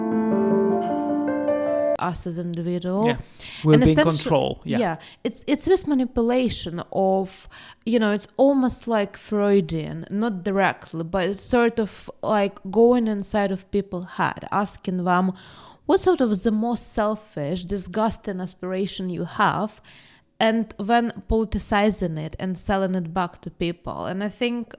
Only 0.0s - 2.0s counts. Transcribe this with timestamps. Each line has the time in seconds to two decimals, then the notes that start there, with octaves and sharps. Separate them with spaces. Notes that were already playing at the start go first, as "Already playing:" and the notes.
Already playing: A3 E4 F4
0.12 A3
0.31 G3
0.51 G3
0.70 F4
0.90 D4
1.09 D4
1.28 C5
1.48 D5
1.66 E5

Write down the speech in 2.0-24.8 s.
us as individual. Yeah. We'll And be in control. Yeah. it's it's this manipulation of you know it's almost like Freudian, not directly, but it's sort of like going inside of people's head, asking them what sort of the most selfish, disgusting aspiration you have, and then politicizing it and selling it back to people. And I think